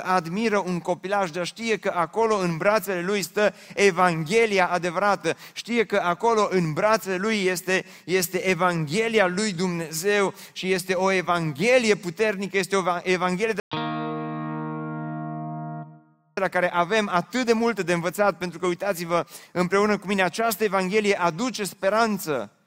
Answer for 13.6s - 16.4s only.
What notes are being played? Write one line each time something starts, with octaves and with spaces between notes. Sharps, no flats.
D#3 A#3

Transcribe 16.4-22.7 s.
la care avem atât de de multe de învățat, pentru că uitați-vă împreună cu mine, această Evanghelie aduce speranță.